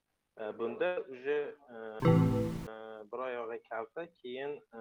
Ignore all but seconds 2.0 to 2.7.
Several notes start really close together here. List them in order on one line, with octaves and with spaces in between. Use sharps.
C3 E3 A2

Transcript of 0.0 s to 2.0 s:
Bunda уже